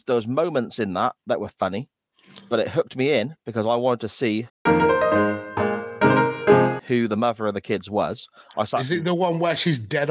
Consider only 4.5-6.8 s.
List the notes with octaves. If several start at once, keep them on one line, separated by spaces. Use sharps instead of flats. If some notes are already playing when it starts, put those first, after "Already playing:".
F2 D#3 A#3 A#4
A#4
C5
D#5
G#2 G#3 C5
A#2 G#3
C3 D#3 G#3 A#4
C5
A#4
C3 F3 G#3 G#4